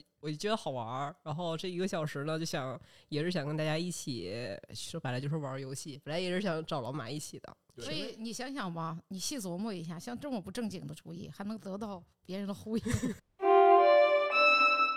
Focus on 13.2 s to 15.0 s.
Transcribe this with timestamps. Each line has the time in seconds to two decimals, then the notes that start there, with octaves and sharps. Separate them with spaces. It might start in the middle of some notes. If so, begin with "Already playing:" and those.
13.41 F4 G4
13.81 D5
14.33 E6